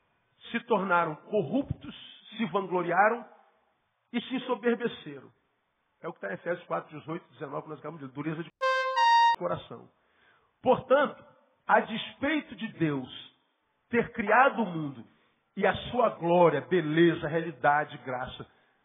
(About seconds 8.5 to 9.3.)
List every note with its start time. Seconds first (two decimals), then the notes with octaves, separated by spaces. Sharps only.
8.62 C5
8.97 A#5